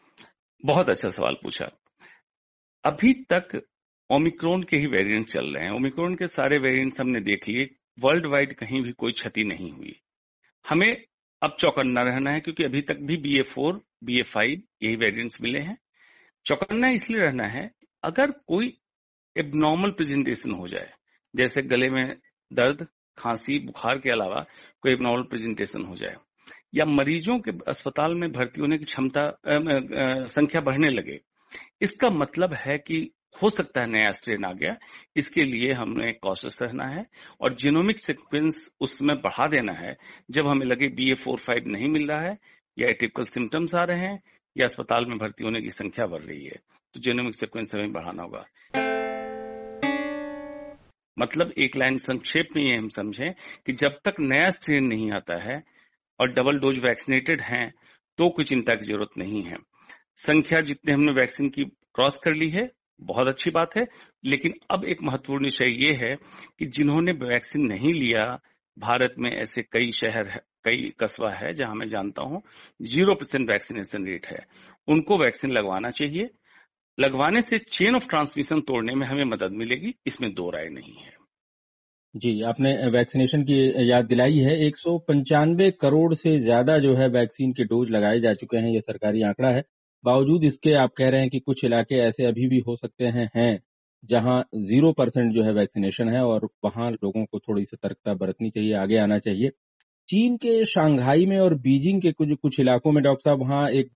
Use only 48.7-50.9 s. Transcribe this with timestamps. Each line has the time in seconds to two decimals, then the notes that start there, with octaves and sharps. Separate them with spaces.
48.74 A3 C4
49.83 C#4 D4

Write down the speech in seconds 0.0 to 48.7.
बहुत अच्छा सवाल पूछा। अभी तक ओमिक्रोन के ही वेरिएंट चल रहे हैं। ओमिक्रोन के सारे वेरिएंट्स हमने देख लिए वर्ल्ड वाइड कहीं भी कोई क्षति नहीं हुई। हमें अब चौकन्ना रहना है, क्योंकि अभी तक भी B A four B A five यही वेरियंट्स मिले हैं। चौकन्ना इसलिए रहना है, अगर कोई एबनॉर्मल प्रेजेंटेशन हो जाए, जैसे गले में दर्द, खांसी, बुखार के अलावा कोई एबनॉर्मल प्रेजेंटेशन हो जाए, या मरीजों के अस्पताल में भर्ती होने की क्षमता संख्या बढ़ने लगे, इसका मतलब है कि हो सकता है नया स्ट्रेन आ गया। इसके लिए हमने कॉशस रहना है और जीनोमिक सिक्वेंस उसमें बढ़ा देना है। जब हमें लगे बी ए फोर फाइव नहीं मिल रहा है या एटिपिकल सिम्टम्स आ रहे हैं या अस्पताल में भर्ती होने की संख्या बढ़ रही है तो जीनोमिक सिक्वेंस हमें बढ़ाना होगा।